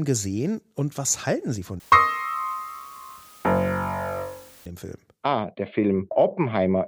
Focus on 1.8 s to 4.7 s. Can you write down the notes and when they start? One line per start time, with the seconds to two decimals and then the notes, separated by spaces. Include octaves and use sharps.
1.92 C6 C#6 D#6 E6 A#6 C7
3.45 F#1